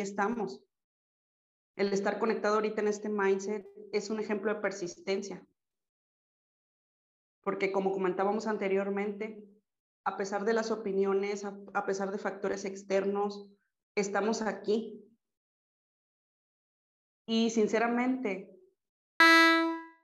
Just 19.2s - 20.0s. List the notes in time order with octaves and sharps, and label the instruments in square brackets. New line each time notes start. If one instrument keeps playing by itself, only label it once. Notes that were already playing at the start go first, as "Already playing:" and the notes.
Already playing: [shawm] E4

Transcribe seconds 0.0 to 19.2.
estamos. El estar conectado ahorita en este mindset es un ejemplo de persistencia. Porque como comentábamos anteriormente, a pesar de las opiniones, a, a pesar de factores externos, estamos aquí. Y sinceramente,